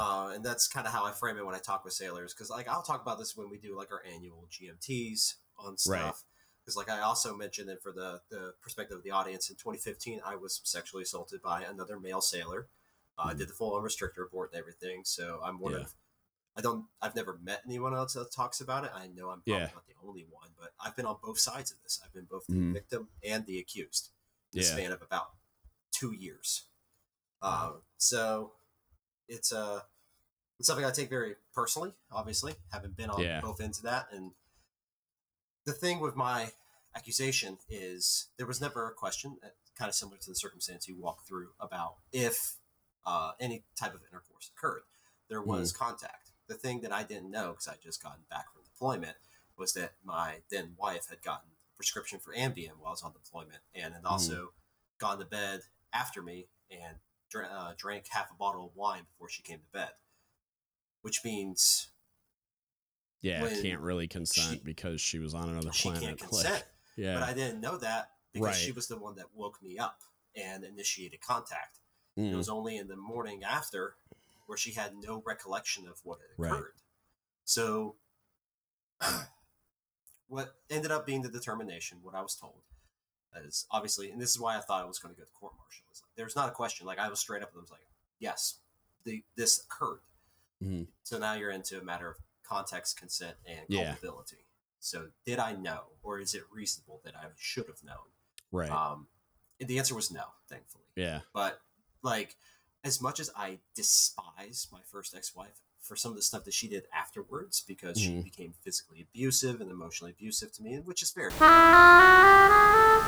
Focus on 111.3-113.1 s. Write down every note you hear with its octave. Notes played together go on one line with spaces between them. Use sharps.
D#4
E4
F4
F#4
G4
G#4
A4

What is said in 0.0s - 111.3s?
Uh, and that's kind of how I frame it when I talk with sailors. Cause like I'll talk about this when we do like our annual GMTs on stuff. Because like I also mentioned it for the, the perspective of the audience in 2015, I was sexually assaulted by another male sailor. Uh, mm. I did the full unrestricted report and everything. So I'm one yeah. of, I don't, I've never met anyone else that talks about it. I know I'm probably yeah. not the only one, but I've been on both sides of this. I've been both the mm. victim and the accused in yeah. the span of about two years. Um, so it's uh it's something I take very personally. Obviously, having been on both ends of that, and the thing with my accusation is there was never a question, uh, kind of similar to the circumstance you walked through about if uh, any type of intercourse occurred. There was mm. contact. The thing that I didn't know because I just gotten back from deployment was that my then wife had gotten a prescription for Ambien while I was on deployment, and had also mm. gone to bed after me and uh, drank half a bottle of wine before she came to bed, which means yeah, I can't really consent she, because she was on another she planet. She can't consent. Yeah, but I didn't know that because right. she was the one that woke me up and initiated contact. Mm. It was only in the morning after where she had no recollection of what had occurred. Right. So, what ended up being the determination, what I was told, is obviously, and this is why I thought I was going to go to court martial. Is like there's not a question. Like I was straight up with them. Was like, yes, the this occurred. Mm-hmm. So now you're into a matter of context, consent, and culpability. Yeah. So did I know, or is it reasonable that I should have known? Right. Um, the answer was no, thankfully. Yeah. But like, as much as I despise my first ex-wife for some of the stuff that she did afterwards, because mm-hmm. she became physically abusive and emotionally abusive to me, which is fair.